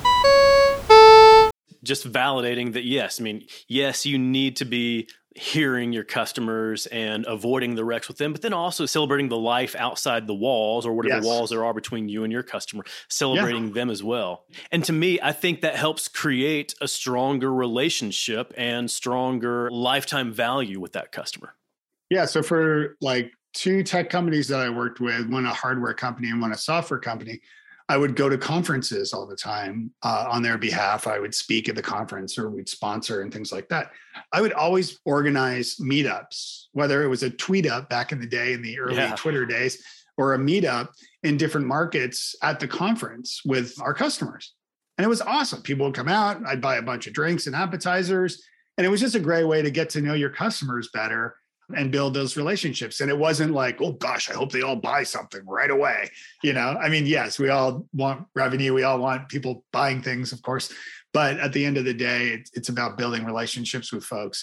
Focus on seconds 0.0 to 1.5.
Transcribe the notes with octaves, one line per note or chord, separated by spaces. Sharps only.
B5
C#5
A4